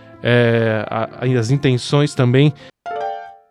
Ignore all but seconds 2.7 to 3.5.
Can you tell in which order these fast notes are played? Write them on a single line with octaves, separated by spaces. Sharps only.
F5 A4 D5 G5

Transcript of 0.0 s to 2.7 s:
é, as intenções também